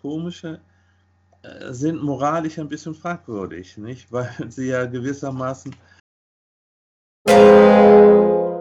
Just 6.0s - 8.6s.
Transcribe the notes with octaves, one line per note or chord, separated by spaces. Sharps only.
F2 F3 G#3 G#4 B4 A#5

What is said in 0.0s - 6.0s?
Komische äh, sind moralisch ein bisschen fragwürdig, nicht? Weil sie ja gewissermaßen